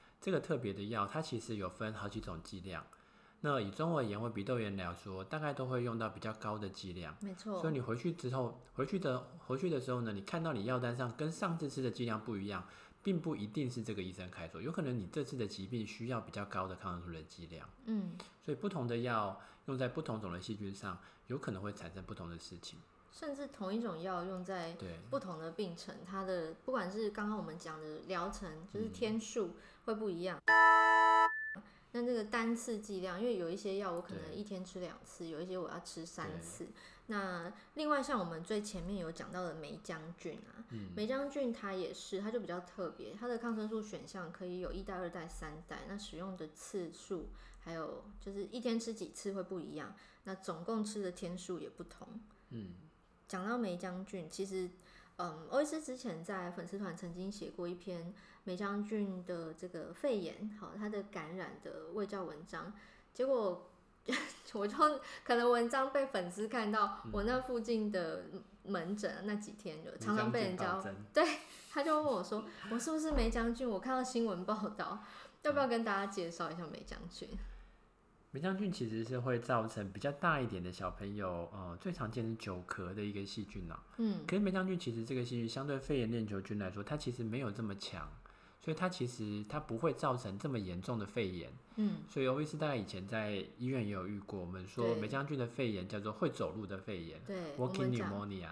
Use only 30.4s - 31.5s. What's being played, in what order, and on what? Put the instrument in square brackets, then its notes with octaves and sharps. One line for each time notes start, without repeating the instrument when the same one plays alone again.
[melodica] E4 A4 B5 [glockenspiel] A6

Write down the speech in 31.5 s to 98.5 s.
嗯那这个单次剂量，因为有一些药我可能一天吃两次，有一些我要吃三次。那另外像我们最前面有讲到的梅将军啊，梅将军它也是，它就比较特别，它的抗生素选项可以有一代、二代、三代，那使用的次数还有就是一天吃几次会不一样，那总共吃的天数也不同。嗯，讲到梅将军，其实。嗯，欧医师之前在粉丝团曾经写过一篇梅将军的这个肺炎，好，他的感染的卫教文章，结果我就可能文章被粉丝看到，我那附近的门诊那几天就常常被人家，对，他就问我说，我是不是梅将军？我看到新闻报道，要不要跟大家介绍一下霉浆菌？霉将菌其实是会造成比较大一点的小朋友，呃，最常见是久咳的一个细菌啊。嗯，可是梅将菌其实这个细菌相对肺炎链球菌来说，它其实没有这么强，所以它其实它不会造成这么严重的肺炎。嗯，所以欧医师大概以前在医院也有遇过，我们说梅将菌的肺炎叫做会走路的肺炎，对，walking pneumonia。